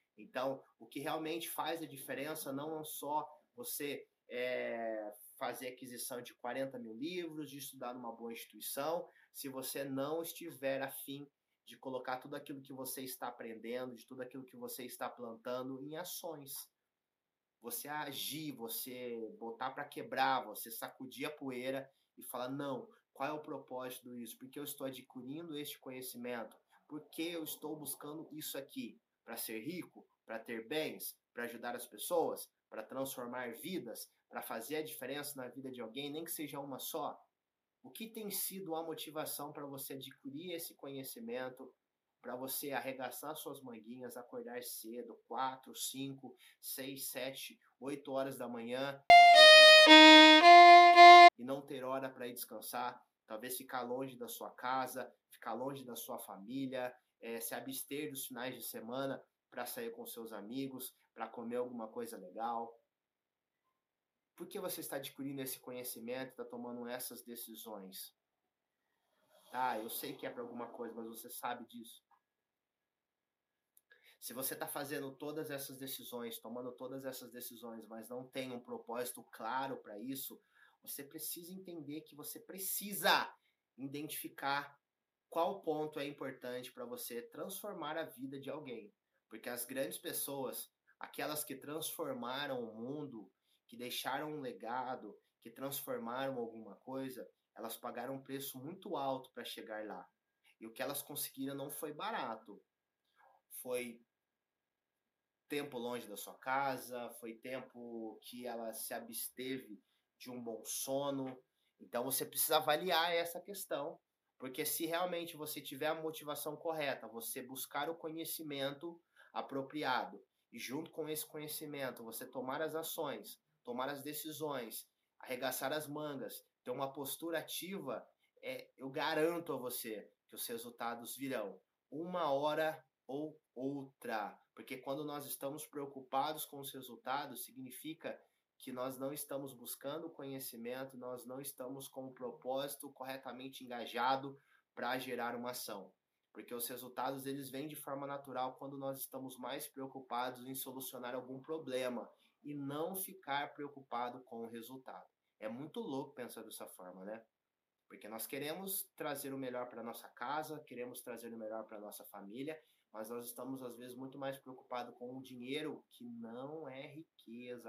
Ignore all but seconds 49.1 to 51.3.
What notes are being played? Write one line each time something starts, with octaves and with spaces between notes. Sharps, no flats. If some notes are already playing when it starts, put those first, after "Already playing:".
Already playing: F5
D#5
D#4
F4
F4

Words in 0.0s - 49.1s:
Então, o que realmente faz a diferença não é só você é, fazer aquisição de 40 mil livros, de estudar numa boa instituição, se você não estiver afim de colocar tudo aquilo que você está aprendendo, de tudo aquilo que você está plantando em ações. Você agir, você botar para quebrar, você sacudir a poeira e falar: não, qual é o propósito disso? Por que eu estou adquirindo este conhecimento? Por que eu estou buscando isso aqui? Para ser rico? Para ter bens? Para ajudar as pessoas? para transformar vidas, para fazer a diferença na vida de alguém, nem que seja uma só? O que tem sido a motivação para você adquirir esse conhecimento, para você arregaçar suas manguinhas, acordar cedo, 4, 5, 6, 7, 8 horas da manhã